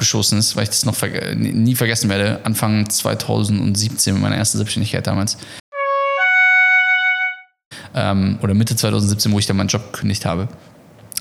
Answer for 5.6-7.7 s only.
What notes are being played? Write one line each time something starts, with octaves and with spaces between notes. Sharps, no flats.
C#5
F#5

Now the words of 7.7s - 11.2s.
ähm, oder Mitte 2017, wo ich dann meinen Job gekündigt habe.